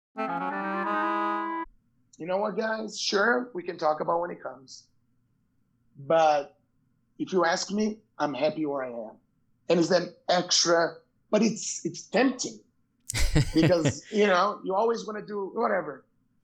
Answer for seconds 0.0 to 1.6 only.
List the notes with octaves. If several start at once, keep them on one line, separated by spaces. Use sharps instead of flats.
A3 C4
F3 C#4
F#3 C#4
G3 D4
D#4
F4
G#3 E4
D#4
E4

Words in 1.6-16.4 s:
you know what, guys? Sure, we can talk about when it comes, but if you ask me, I'm happy where I am, and it's that extra, but it's it's tempting because you know you always want to do whatever.